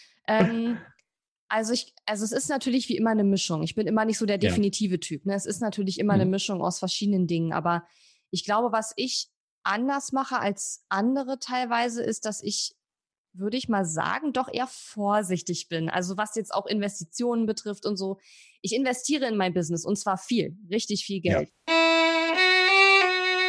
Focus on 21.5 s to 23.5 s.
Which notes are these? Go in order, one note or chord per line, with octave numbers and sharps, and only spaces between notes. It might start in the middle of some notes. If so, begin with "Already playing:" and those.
E4
F#4
G4
F#4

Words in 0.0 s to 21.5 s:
Ähm, also ich, also es ist natürlich wie immer eine Mischung. Ich bin immer nicht so der definitive ja. Typ. Ne? Es ist natürlich immer mhm. eine Mischung aus verschiedenen Dingen. Aber ich glaube, was ich anders mache als andere teilweise, ist, dass ich, würde ich mal sagen, doch eher vorsichtig bin. Also was jetzt auch Investitionen betrifft und so. Ich investiere in mein Business und zwar viel, richtig viel Geld.